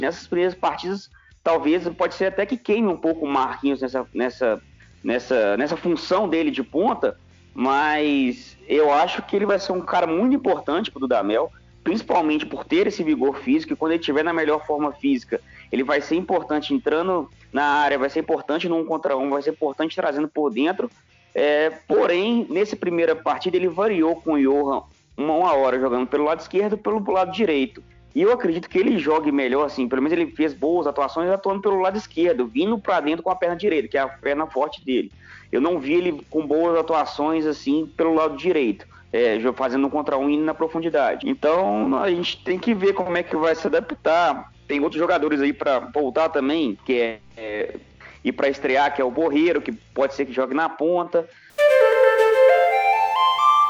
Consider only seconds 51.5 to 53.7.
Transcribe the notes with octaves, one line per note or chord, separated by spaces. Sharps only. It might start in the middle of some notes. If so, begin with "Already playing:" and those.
D5
C5
A4
C5
A4
A4
C5
F5
G5
A5
C6
D6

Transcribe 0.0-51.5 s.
Nessas primeiras partidas, talvez pode ser até que queime um pouco o Marquinhos nessa, nessa nessa, nessa função dele de ponta, mas eu acho que ele vai ser um cara muito importante para o Dudamel, principalmente por ter esse vigor físico, e quando ele estiver na melhor forma física, ele vai ser importante entrando na área, vai ser importante no um contra um, vai ser importante trazendo por dentro. É, porém, nessa primeira partida ele variou com o Johan uma, hora jogando pelo lado esquerdo pelo lado direito. E eu acredito que ele jogue melhor, assim, pelo menos ele fez boas atuações atuando pelo lado esquerdo, vindo para dentro com a perna direita, que é a perna forte dele. Eu não vi ele com boas atuações, assim, pelo lado direito, é, fazendo um contra um indo na profundidade. Então a gente tem que ver como é que vai se adaptar. Tem outros jogadores aí para voltar também, que é, é e para estrear, que é o Borreiro, que pode ser que jogue na ponta.